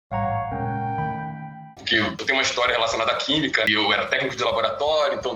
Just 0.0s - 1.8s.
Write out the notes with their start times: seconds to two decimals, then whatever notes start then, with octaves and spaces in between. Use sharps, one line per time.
0.12 A1 G#2 G3 C#5 F5 F#5 A#5
0.51 A#2 C#3 G#3 C#4 A#4 G5
0.98 D#3 A3 B5